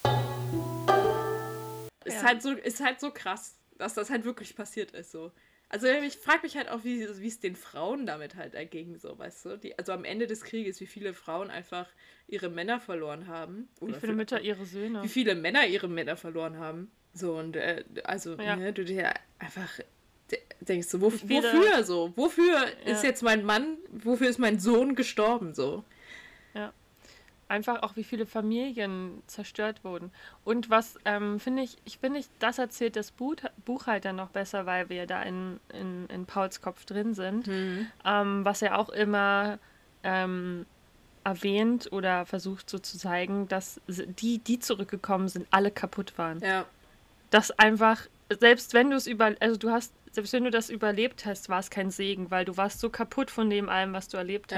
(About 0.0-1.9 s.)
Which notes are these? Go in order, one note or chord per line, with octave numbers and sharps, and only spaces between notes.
B2 C#4
E4
G4 D#5 G5
A4